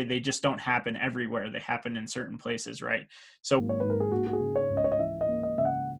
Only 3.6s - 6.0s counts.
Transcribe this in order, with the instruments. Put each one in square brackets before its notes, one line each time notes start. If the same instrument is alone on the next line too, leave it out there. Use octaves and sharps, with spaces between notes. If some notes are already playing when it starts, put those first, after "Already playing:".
Already playing: [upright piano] G#1 G#2 F#3 A#3 [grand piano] A#4
[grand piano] C#5
[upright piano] G#2 [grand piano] B4
[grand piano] A#4
G#4
[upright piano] A#3 [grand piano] F#4
[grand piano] F#4
G#4
[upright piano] C#3
[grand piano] C#5
[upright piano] C#2
[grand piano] D#5
C#5
D#5
[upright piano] E3 [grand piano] E5
[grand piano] D#5
[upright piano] A#3
[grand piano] D#5
[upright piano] C#3 [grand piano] E5
[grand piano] F#5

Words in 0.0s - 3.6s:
they just don't happen everywhere. They happen in certain places right? So